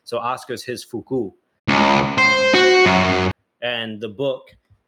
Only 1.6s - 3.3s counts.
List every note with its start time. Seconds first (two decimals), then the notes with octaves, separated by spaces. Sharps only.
1.69 C#2
2.18 C5
2.54 F#4
2.86 F#2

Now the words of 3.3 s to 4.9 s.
And the book,